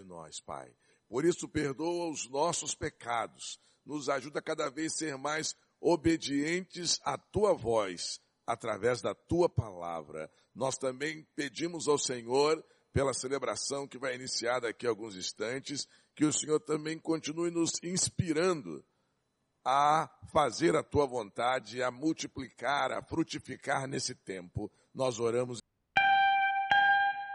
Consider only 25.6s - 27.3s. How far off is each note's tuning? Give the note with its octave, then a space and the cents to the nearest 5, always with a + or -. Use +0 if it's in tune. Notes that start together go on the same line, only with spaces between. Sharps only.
G5 +5
G5 +35